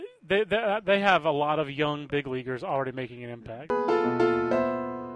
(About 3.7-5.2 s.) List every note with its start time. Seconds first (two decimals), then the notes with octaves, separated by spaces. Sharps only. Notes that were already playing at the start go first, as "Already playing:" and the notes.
Already playing: B3 G#4 B4
3.88 F4 A4
4.04 B2
4.20 F4 A4
4.51 B3 C5 E5